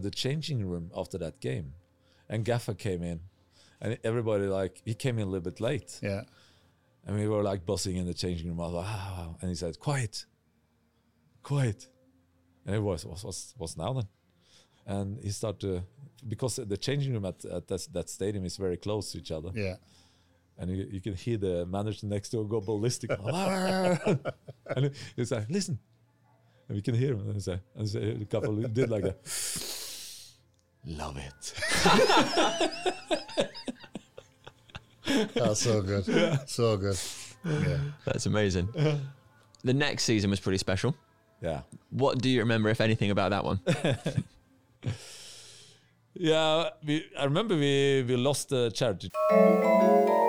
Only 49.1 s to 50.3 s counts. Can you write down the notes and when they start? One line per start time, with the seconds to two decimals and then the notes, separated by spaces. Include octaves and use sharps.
49.14 D#5 C#6 E6
49.29 F#3 G#3 A4 C#5 E5
49.46 E4 C5
49.62 G3 A3 E5 B5
49.80 F#4 G#4 C#5 F5
50.07 A#4 D5 A5 A#5